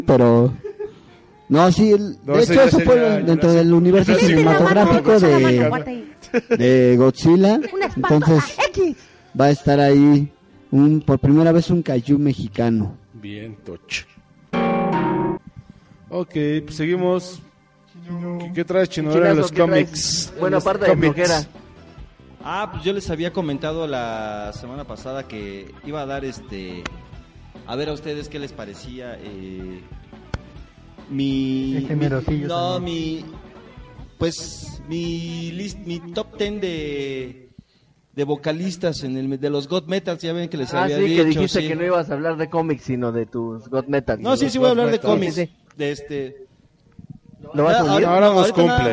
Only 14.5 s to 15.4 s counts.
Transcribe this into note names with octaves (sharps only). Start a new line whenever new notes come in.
F3 G3 A#3 G4 A4 C#5
C#2 A2 F3 F#3 D#4 A#5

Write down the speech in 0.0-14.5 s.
Pero no, sí, el- No, de ese hecho ya eso sería fue dentro del universo cinematográfico de, de Godzilla. Entonces va a estar ahí un por primera vez un kaiju mexicano. Bien, toch.